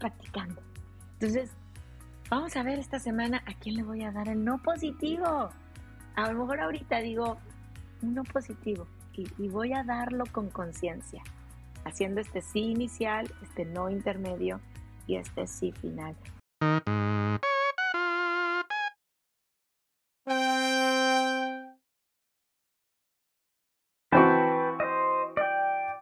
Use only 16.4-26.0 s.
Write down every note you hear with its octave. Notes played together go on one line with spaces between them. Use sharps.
D#3
G#2
C#5
F#5
F4
G#5
C4 G5
E3 C4 F#4 B4 G5 A5
C5 D#5
D5 G5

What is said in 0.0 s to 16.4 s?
practicando. Entonces, vamos a ver esta semana a quién le voy a dar el no positivo. A lo mejor ahorita digo un no positivo y, y voy a darlo con conciencia, haciendo este sí inicial, este no intermedio y este sí final.